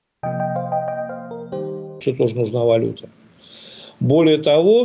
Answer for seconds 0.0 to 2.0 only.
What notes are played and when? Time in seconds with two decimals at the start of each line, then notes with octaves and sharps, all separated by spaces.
0.23 C3 F3 A#3 D#5 G5
0.40 D#5 G5
0.55 C5 F5
0.72 D#5 G5
0.88 D#5 G5
1.09 C5 F5
1.31 A#4
1.52 D#3 G3 D#4 G4 C5